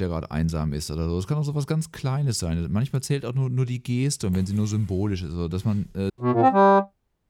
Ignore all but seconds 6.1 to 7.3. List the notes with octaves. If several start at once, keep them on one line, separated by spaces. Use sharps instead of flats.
B2
A#2
C4
G3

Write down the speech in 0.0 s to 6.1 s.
der gerade einsam ist oder so. Das kann auch so was ganz Kleines sein. Manchmal zählt auch nur, nur die Geste und wenn sie nur symbolisch ist, also dass man äh,